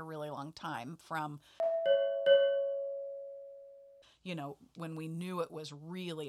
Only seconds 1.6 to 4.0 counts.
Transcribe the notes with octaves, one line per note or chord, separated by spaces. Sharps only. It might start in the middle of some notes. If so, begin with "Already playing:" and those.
Already playing: E5
C#5
C#5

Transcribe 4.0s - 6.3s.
you know when we knew it was really